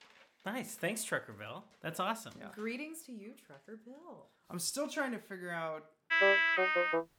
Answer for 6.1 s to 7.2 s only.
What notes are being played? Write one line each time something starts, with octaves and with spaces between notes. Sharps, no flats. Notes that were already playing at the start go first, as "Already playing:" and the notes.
Already playing: E4
G3
F#3 D#4
F3
E3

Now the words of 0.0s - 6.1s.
Nice. Thanks, Trucker Bill. That's awesome. Greetings to you, Trucker Bill. I'm still trying to figure out